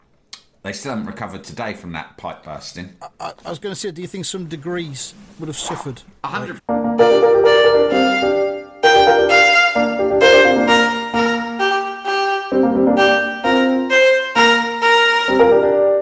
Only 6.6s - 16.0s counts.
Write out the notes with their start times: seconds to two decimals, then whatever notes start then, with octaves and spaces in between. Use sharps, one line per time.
6.69 A#3 D4
6.84 A#3
6.99 F4 A#4 D5
7.11 D4 G4
7.22 F4 A#4
7.34 G4
7.44 A#4 D5
7.54 G4
7.64 A#4
7.74 D4 G4
7.92 G3 C4 F5
8.22 D4 G4
8.83 F4 A#4 G5
8.95 D4 G4
9.07 F4 A#4
9.18 D4 G4
9.30 F5
9.75 A#3 D4
9.99 D4 G4
10.10 D4 G4
10.22 F4 A#4 C5
10.33 D4 G4
10.45 C4 F4
10.56 A#3 D4
10.68 A#3 A#4
11.14 A#3 A#4
11.60 G4
12.06 G4
12.52 G3 C4
12.63 A#3
12.75 G3 C4
12.87 A#3 D4
12.97 A#3 D4 G4
13.44 C4 F4 A#4
13.91 C5
14.36 A#3 A#4
14.82 A#4
15.28 G3 C4
15.39 F4 A#4
15.51 D4 G4
15.63 D4 G4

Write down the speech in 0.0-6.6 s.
they still haven't recovered today from that pipe bursting. I, I was going to say, do you think some degrees would have suffered? Hundred